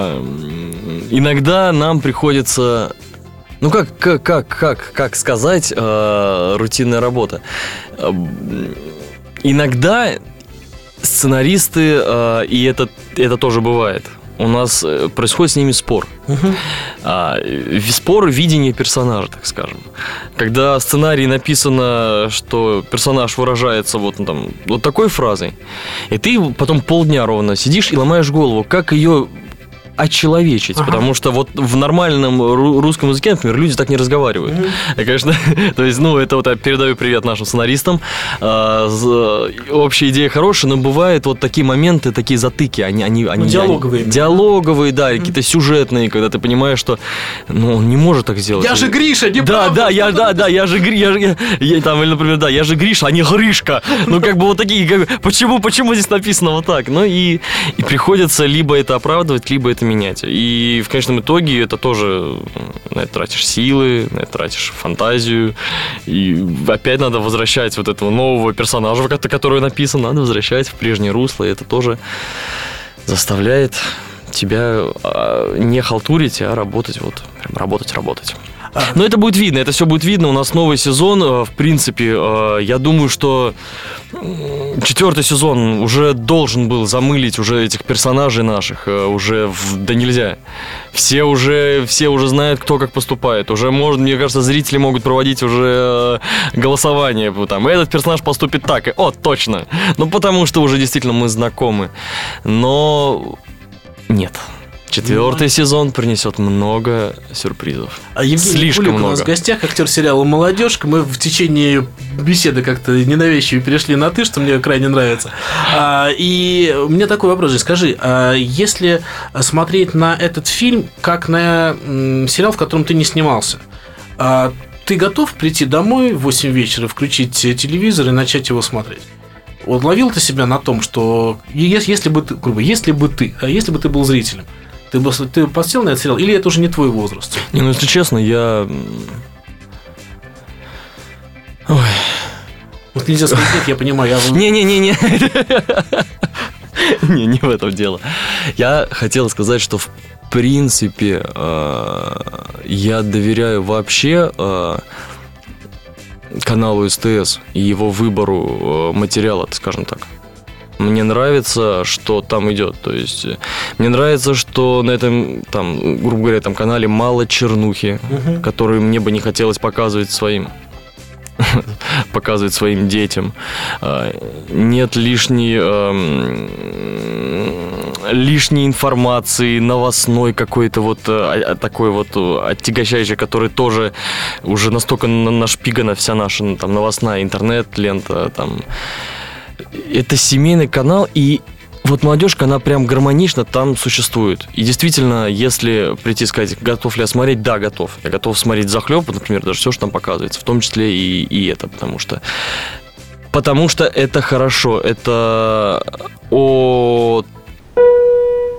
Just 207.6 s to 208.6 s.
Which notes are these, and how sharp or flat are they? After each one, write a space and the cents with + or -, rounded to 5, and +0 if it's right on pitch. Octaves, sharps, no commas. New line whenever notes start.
B4 -30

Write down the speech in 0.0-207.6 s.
Иногда нам приходится ну как, как, как, как, как сказать, э, рутинная работа. Э, Иногда сценаристы, э, и это, это тоже бывает, у нас э, происходит с ними спор. А, э, спор видения персонажа, так скажем. Когда в сценарии написано, что персонаж выражается вот, ну, там, вот такой фразой, и ты потом полдня ровно сидишь и ломаешь голову, как ее очеловечить, Ага. потому что вот в нормальном ру- русском языке, например, люди так не разговаривают. Я, конечно, то есть, ну, это вот я передаю привет нашим сценаристам. А, Общая идея хорошая, но бывают вот такие моменты, такие затыки, они, они, они диалоговые они- диалоговые, да, и какие-то сюжетные, когда ты понимаешь, что, ну, он не может так сделать. Я же Гриша, не Да, правда? да, я, да, да, я же Гри, я, же- я- там, или, например, да, я же Гриша, а не Гришка. Ну, как бы вот такие, как почему, почему здесь написано вот так? Ну, и, и приходится либо это оправдывать, либо это менять. И в конечном итоге это тоже на это тратишь силы, на это тратишь фантазию. И опять надо возвращать вот этого нового персонажа, ко- который написан, надо возвращать в прежнее русло. И это тоже заставляет тебя а, не халтурить, а работать вот, прям работать, работать. Но это будет видно, это все будет видно. У нас новый сезон, э, в принципе, э, я думаю, что четвертый сезон уже должен был замылить уже этих персонажей наших, э, уже в- да нельзя. Все уже, все уже знают, кто как поступает. Уже, может, мне кажется, зрители могут проводить уже голосование. Там, этот персонаж поступит так. И, О, точно. Ну, потому что уже действительно мы знакомы. Но нет. Четвертый сезон принесет много сюрпризов. А Евгений Слишком Кулик у нас много. в гостях, актер сериала «Молодежка». Мы в течение беседы как-то ненавязчиво перешли на «ты», что мне крайне нравится. А, и у меня такой вопрос. Жень, Скажи, а если смотреть на этот фильм как на сериал, в котором ты не снимался, а ты готов прийти домой в 8 вечера, включить телевизор и начать его смотреть? Вот ловил ты себя на том, что если бы ты, грубо, если бы ты, а если бы ты был зрителем, Ты, бы, ты посел на этот сериал, или это уже не твой возраст? Не, ну, если честно, я... Вот нельзя сказать, нет, я понимаю. Я... Не-не-не-не. Не, не в этом дело. Я хотел сказать, что в принципе э, я доверяю вообще э, каналу СТС и его выбору э, материала, скажем так. Мне нравится, что там идет. То есть мне нравится, что на этом, там, грубо говоря, там канале мало чернухи, угу. которые мне бы не хотелось показывать своим показывать своим детям. Нет лишней лишней информации, новостной какой-то вот э, такой вот э, оттягощающий, который тоже уже настолько нашпигана вся наша там новостная интернет-лента там. Это семейный канал, и вот молодежка, она прям гармонично там существует. И действительно, если прийти и сказать, готов ли я смотреть, да, готов. Я готов смотреть захлеб, например, даже все, что там показывается, в том числе и, и это, потому что Потому что это хорошо, это о